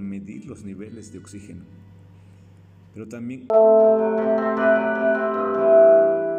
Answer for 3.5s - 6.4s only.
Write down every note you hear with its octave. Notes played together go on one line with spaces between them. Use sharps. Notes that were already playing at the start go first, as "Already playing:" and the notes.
Already playing: A3 E5
C4
C3
F#3
C3
C4
C3 B4 D5
F#3
C3
C4
G2
E3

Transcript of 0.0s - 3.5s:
medir los niveles de oxígeno. Pero también